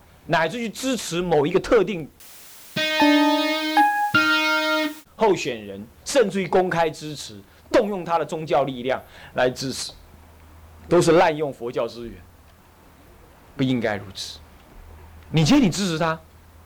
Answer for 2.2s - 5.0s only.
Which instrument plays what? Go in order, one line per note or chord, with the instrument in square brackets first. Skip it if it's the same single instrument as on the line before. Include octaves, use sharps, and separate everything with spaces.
[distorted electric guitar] D#4
[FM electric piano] D4 A5
G#5
[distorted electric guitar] D#4 [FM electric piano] F6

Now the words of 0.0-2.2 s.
乃至去支持某一个特定。